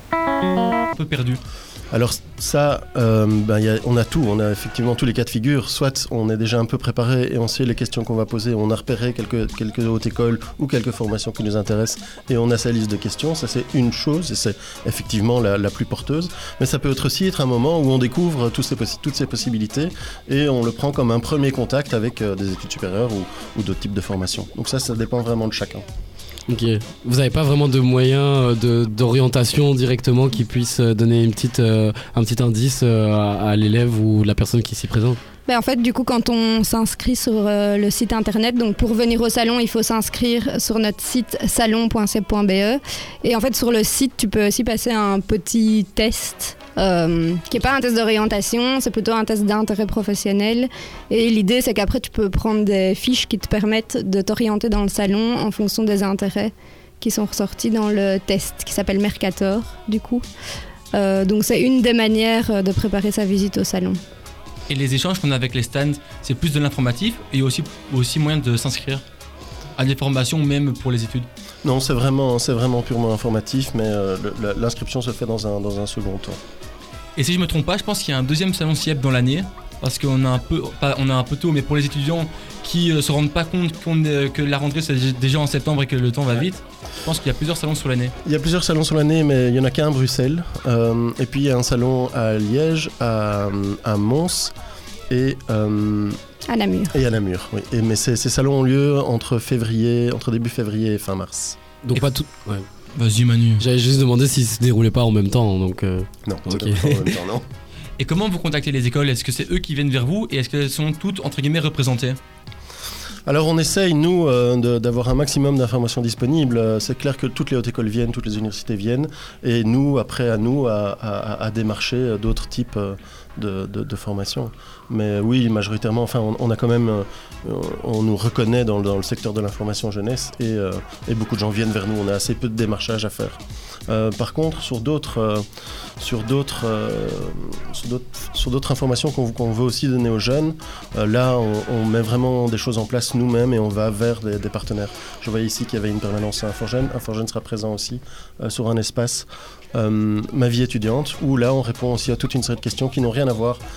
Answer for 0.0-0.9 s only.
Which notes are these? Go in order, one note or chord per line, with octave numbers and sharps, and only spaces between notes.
E4
C#4
F#3
A#3
E4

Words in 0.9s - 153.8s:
peu perdu? Alors ça, euh, ben, on a tout, on a effectivement tous les cas de figure. Soit on est déjà un peu préparé et on sait les questions qu'on va poser, on a repéré quelques, quelques hautes écoles ou quelques formations qui nous intéressent et on a sa liste de questions. Ça c'est une chose et c'est effectivement la, plus porteuse. Mais ça peut être aussi être un moment où on découvre ces toutes ces possibilités et on le prend comme un premier contact avec euh, des études supérieures ou, ou d'autres types de formations. Donc ça, ça dépend vraiment de chacun. Ok. Vous n'avez pas vraiment de moyens euh, d'orientation directement qui puisse euh, donner une petite, euh, un petit indice à, l'élève ou la personne qui s'y présente? Ben en fait, du coup, quand on s'inscrit sur le site internet, donc pour venir au salon, il faut s'inscrire sur notre site salon.c.be. Et en fait, sur le site, tu peux aussi passer un petit test euh, qui n'est pas un test d'orientation, c'est plutôt un test d'intérêt professionnel. Et l'idée, c'est qu'après, tu peux prendre des fiches qui te permettent de t'orienter dans le salon en fonction des intérêts qui sont ressortis dans le test qui s'appelle Mercator, du coup. Euh, donc, c'est une des manières de préparer sa visite au salon. Et les échanges qu'on a avec les stands, c'est plus de l'informatif et aussi, aussi moyen de s'inscrire à des formations, même pour les études? Non, c'est vraiment, vraiment purement informatif, mais euh, l'inscription se fait dans un, dans un second temps. Et si je me trompe pas, je pense qu'il y a un deuxième salon CIEP dans l'année. Parce qu'on a un peu, on a un peu tôt, mais pour les étudiants qui ne euh, se rendent pas compte que la rentrée c'est déjà en septembre et que le temps va vite, je pense qu'il y a plusieurs salons sur l'année. Il y a plusieurs salons sur l'année, mais il n'y en a qu'un à Bruxelles. Euh, et puis il y a un salon à Liège, à, Mons et. Euh, à Namur. Et à Namur, oui. Et, mais ces, salons ont lieu entre février, entre début février et fin mars. Donc pas tout. Ouais. Vas-y Manu. J'avais juste demandé s'ils se déroulaient pas en même temps, donc. Euh, non, ok. en même temps, non. Et comment vous contactez les écoles? Est-ce que c'est eux qui viennent vers vous et est-ce qu'elles sont toutes entre guillemets représentées? Alors on essaye, nous, euh, d'avoir un maximum d'informations disponibles. Euh, C'est clair que toutes les hautes écoles viennent, toutes les universités viennent, et nous, après, à nous, à, démarcher euh, d'autres types de, formations. Mais oui, majoritairement, enfin, on, a quand même, on nous reconnaît dans, le- secteur de l'information jeunesse, et, et beaucoup de gens viennent vers nous. On a assez peu de démarchage à faire. Euh, par contre, sur d'autres, euh, euh, sur d'autres, sur d'autres informations qu'on veut aussi donner aux jeunes, là, on, met vraiment des choses en place nous-mêmes et on va vers des, partenaires. Je voyais ici qu'il y avait une permanence à Inforgène. Inforgène sera présent aussi sur un espace Ma vie étudiante, où là, on répond aussi à toute une série de questions qui n'ont rien à voir